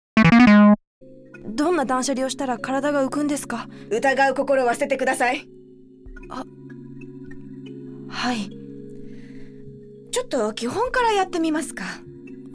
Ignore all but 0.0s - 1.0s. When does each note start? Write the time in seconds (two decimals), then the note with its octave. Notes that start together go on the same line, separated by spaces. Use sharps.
0.17 A3
0.24 E3
0.32 A#3
0.40 B3
0.47 G#3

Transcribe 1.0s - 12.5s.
どんな断捨離をしたら体が浮くんですか？疑う心は捨ててください。はいちょっと基本からやってみますか。